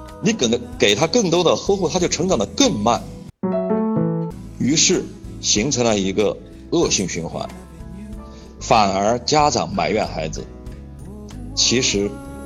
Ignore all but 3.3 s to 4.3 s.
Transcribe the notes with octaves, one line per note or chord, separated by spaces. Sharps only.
F#3
E5
A3 A4
E3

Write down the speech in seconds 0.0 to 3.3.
你给他给他更多的呵护，他就成长的更慢，